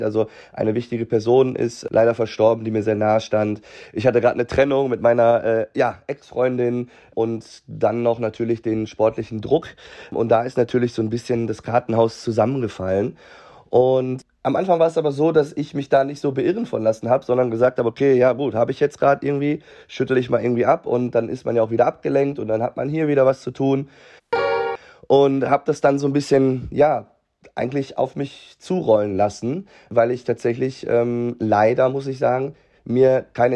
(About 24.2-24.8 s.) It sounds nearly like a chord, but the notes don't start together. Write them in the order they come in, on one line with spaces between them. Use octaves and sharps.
A#4 G4 C#5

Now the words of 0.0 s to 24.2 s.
Also eine wichtige Person ist leider verstorben, die mir sehr nahe stand. Ich hatte gerade eine Trennung mit meiner äh, ja Ex-Freundin und dann noch natürlich den sportlichen Druck. Und da ist natürlich so ein bisschen das Kartenhaus zusammengefallen. Und am Anfang war es aber so, dass ich mich da nicht so beirren von lassen habe, sondern gesagt habe, okay, ja gut, habe ich jetzt gerade irgendwie, schüttel ich mal irgendwie ab und dann ist man ja auch wieder abgelenkt und dann hat man hier wieder was zu tun.